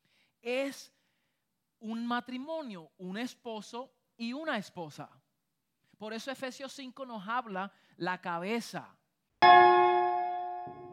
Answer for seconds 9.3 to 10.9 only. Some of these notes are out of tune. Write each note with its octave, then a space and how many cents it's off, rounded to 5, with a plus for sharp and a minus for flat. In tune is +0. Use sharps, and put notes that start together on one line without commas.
F4 +45 G#5 +25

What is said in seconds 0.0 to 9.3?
es un matrimonio, un esposo y una esposa. Por eso Efesios 5 nos habla la cabeza